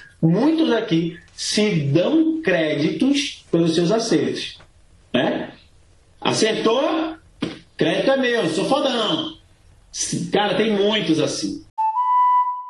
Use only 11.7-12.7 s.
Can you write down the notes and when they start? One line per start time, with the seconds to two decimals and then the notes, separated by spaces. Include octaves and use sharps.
11.78 A5
11.95 B5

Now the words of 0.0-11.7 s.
muitos aqui se dão créditos pelos seus acertos. Né? Acertou, crédito é meu, sou fodão. Cara, tem muitos assim.